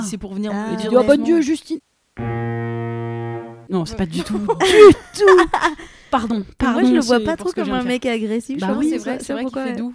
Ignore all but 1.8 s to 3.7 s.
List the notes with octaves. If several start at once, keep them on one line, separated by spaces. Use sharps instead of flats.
A#2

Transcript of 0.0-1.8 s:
c'est pour venir Ah. me Et tu dire dis, oh honnêtement. Dieu, Justine.